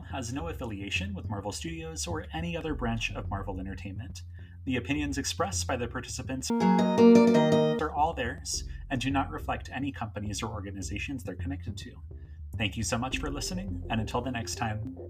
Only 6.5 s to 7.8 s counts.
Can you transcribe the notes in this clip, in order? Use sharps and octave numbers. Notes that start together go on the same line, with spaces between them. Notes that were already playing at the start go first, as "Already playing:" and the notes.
Already playing: A#3
F#3 G#4
D#5
A#3 D5
D5
D5
D#3 D#5
D#5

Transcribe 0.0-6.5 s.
has no affiliation with Marvel Studios or any other branch of Marvel Entertainment. The opinions expressed by the participants